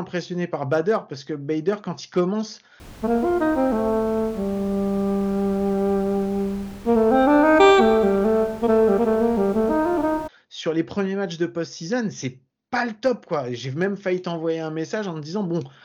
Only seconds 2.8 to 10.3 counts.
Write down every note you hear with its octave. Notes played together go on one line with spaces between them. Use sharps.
A3
A#3
F4
D#4
C4
A3
G3
A#3
A3
C4
D4
D#4
G4
A3
G3
A3
A#3
A3
G3
A#3
A3
A#3
G3
A3
D#4
F4
D4
D#4